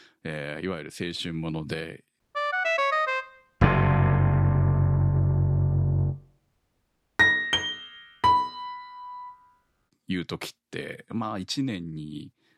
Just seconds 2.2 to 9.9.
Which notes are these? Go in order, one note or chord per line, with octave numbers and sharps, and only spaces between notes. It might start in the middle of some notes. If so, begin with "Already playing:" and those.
D5
F#5
E5
C#5
D#5
C5
F#1 G2 C3
A#6
G7
B5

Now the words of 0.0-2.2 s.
えーいわゆる青春もので